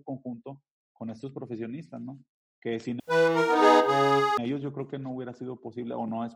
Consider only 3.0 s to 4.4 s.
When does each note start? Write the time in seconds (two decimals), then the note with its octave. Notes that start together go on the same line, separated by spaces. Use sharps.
3.09 E3 B4
3.35 A#4
3.49 B3 D#4
3.61 G#4
3.87 C#3 G#4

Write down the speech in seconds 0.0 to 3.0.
conjunto con estos profesionistas, ¿no? que sin